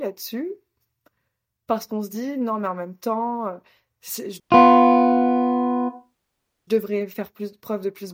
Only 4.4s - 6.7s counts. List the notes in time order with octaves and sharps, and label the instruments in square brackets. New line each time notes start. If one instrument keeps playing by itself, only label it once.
[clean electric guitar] B3 F4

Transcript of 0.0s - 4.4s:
là-dessus, parce qu'on se dit non mais en même temps, euh, je